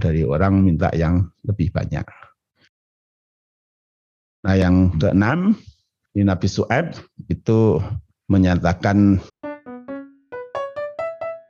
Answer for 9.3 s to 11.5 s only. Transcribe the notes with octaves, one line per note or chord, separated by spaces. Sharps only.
D4
B3
C#4
B4
C#5
D5
E5
E5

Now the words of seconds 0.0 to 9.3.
dari orang, minta yang lebih banyak. Nah, yang keenam, di Nabi Su'aib itu menyatakan